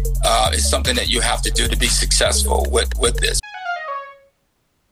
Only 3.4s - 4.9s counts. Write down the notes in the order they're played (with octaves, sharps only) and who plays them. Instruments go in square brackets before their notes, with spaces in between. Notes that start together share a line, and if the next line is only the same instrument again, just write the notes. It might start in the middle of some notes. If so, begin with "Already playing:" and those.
[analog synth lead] G#5
F#5
F5
D#5
C#5